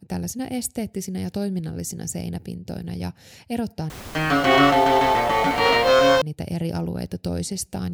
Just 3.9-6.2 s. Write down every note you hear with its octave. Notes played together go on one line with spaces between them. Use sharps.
D#3
C#3
C3 F#4
C#3
C3 A4
C3
C3
A#2
A2 A4
F#2
A#2
A2 A#4
C3
A#2
C3 C5
C#3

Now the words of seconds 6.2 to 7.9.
niitä eri alueita toisistaan